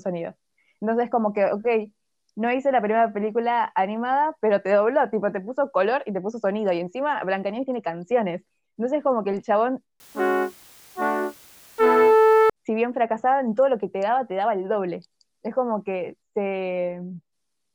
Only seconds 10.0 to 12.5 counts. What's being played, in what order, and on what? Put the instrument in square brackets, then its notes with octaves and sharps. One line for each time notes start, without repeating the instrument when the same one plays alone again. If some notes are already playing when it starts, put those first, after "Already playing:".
[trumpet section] G#3 C#4 F#4
A3 D4 F#4
B3 E4 A4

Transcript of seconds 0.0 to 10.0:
sonido. Entonces como que, ok, no hice la primera película animada, pero te dobló, tipo, te puso color y te puso sonido. Y encima Blancanieves tiene canciones. Entonces como que el chabón